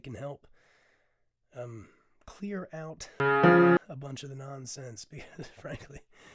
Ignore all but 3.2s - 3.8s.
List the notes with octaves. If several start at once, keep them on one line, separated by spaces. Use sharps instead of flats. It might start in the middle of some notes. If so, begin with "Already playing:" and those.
Already playing: C#3
F3